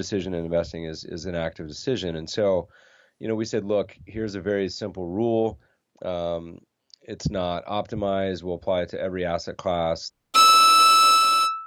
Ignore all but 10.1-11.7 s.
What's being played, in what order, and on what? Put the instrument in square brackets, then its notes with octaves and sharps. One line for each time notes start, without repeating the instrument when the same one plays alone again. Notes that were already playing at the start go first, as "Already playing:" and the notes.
[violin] E6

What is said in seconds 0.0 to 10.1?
decision in investing is is an active decision, and so, you know, we said, look, here's a very simple rule. Um, it's not optimized. We'll apply it to every asset class